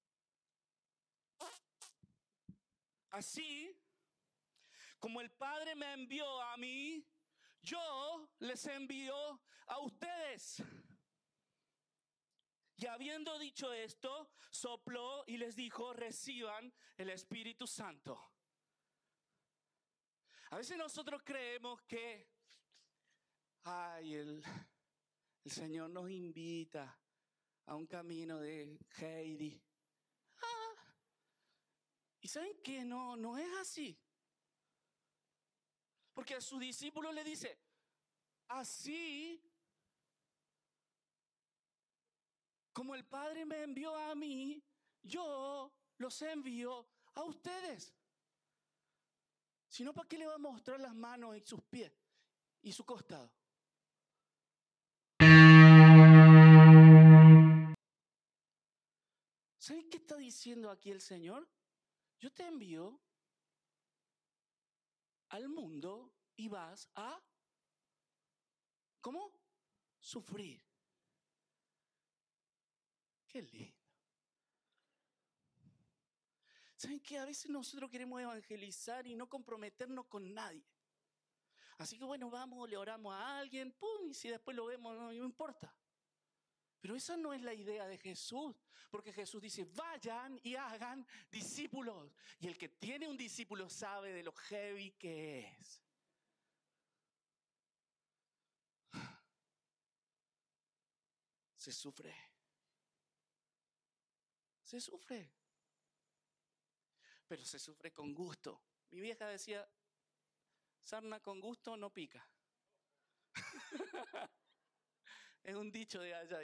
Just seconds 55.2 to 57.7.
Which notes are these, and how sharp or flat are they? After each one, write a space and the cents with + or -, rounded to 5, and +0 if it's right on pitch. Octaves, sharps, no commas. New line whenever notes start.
D#3 +35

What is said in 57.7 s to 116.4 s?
¿Saben qué está diciendo aquí el Señor? yo te envío al mundo y vas a, ¿cómo? Sufrir. Qué lindo. ¿Saben qué? A veces nosotros queremos evangelizar y no comprometernos con nadie. Así que bueno, vamos, le oramos a alguien, pum, y si después lo vemos, no, no importa. Pero esa no es la idea de Jesús, porque Jesús dice, vayan y hagan discípulos. Y el que tiene un discípulo sabe de lo heavy que es. Se sufre. Se sufre. Pero se sufre con gusto. Mi vieja decía, sarna con gusto no pica. es un dicho de allá